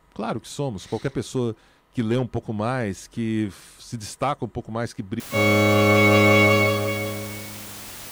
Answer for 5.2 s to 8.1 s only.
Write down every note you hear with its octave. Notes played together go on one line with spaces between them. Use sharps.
G#2 C#5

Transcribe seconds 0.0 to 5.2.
Claro que somos. Qualquer pessoa que lê um pouco mais, que se destaca um pouco mais, que,